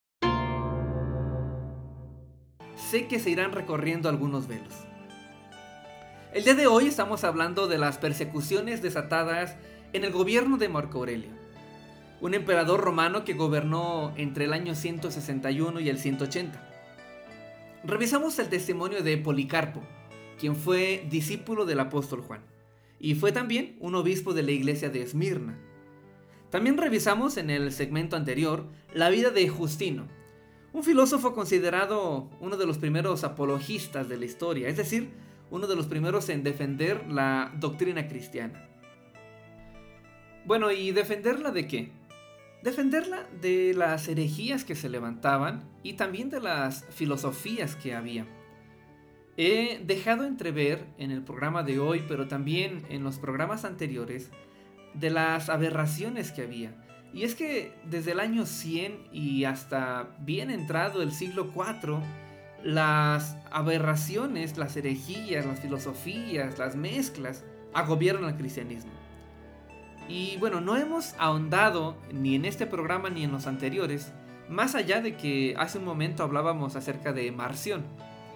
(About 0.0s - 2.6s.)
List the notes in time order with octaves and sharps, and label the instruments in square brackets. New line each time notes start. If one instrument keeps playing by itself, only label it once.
[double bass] D2 C3 [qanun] A#3 F4 C6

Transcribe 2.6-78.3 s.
sé que se irán recorriendo algunos velos. El día de hoy estamos hablando de las persecuciones desatadas en el gobierno de Marco Aurelio, un emperador romano que gobernó entre el año 161 y el 180. Revisamos el testimonio de Policarpo, quien fue discípulo del apóstol Juan, y fue también un obispo de la iglesia de Esmirna. También revisamos en el segmento anterior la vida de Justino, un filósofo considerado uno de los primeros apologistas de la historia, es decir, uno de los primeros en defender la doctrina cristiana. Bueno, ¿y defenderla de qué? Defenderla de las herejías que se levantaban y también de las filosofías que había. He dejado entrever en el programa de hoy, pero también en los programas anteriores, de las aberraciones que había. Y es que desde el año 100 y hasta bien entrado el siglo IV, las aberraciones, las herejías, las filosofías, las mezclas agobiaron al cristianismo. Y bueno, no hemos ahondado ni en este programa ni en los anteriores, más allá de que hace un momento hablábamos acerca de Marción.